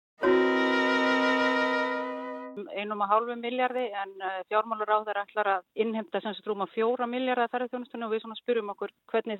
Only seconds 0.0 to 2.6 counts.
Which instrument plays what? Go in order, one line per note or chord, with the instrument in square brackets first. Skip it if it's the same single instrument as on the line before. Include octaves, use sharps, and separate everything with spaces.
[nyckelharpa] C4 [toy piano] E4 F#4 C#5 [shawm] A#4 [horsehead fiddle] B4 D#5